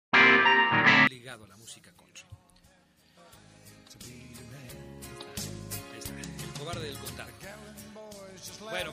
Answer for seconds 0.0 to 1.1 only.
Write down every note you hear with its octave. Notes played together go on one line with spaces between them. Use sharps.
A#3 C4 E4 F4 G4 A#4
A#5
A#2 D#3 F#3
D3 A3 C4 C#5 E5 A#5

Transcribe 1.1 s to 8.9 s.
ligado a la música country. Ahí está, el cobarde del condado. Bueno,